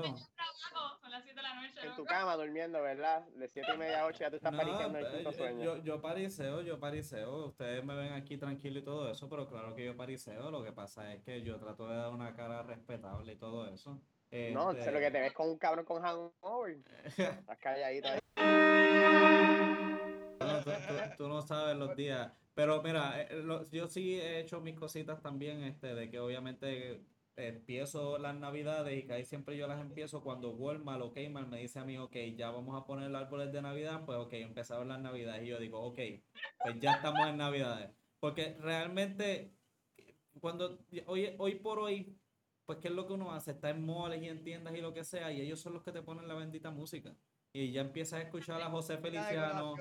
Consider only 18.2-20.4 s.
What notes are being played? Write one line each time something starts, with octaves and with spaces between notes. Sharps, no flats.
G3 D#4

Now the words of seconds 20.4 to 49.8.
Bueno, tú, tú- tú no sabes los días. Pero mira, eh, lo- yo sí he hecho mis cositas también, este, de que obviamente empiezo las navidades y que ahí siempre yo las empiezo cuando Walmart o Kmart me dice a mí, ok, ya vamos a poner árboles de Navidad, pues ok, empezaron las navidades y yo digo, ok, pues ya estamos en navidades. Porque realmente, cuando hoy, hoy por hoy, pues qué es lo que uno hace, está en moles y en tiendas y lo que sea, y ellos son los que te ponen la bendita música. Y ya empiezas a escuchar a José Feliciano.